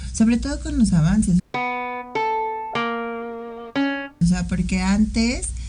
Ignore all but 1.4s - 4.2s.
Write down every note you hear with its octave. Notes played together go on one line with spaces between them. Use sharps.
B3
A4
A#3
C#4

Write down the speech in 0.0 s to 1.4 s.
Sobre todo con los avances,